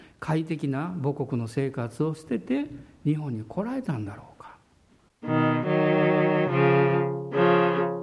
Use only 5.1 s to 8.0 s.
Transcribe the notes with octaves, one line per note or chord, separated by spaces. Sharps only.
B2 D#3
D#3 F#3
C#3 F3
C#3 F3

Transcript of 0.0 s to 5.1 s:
快適な母国の生活を捨てて日本に来られたんだろうか。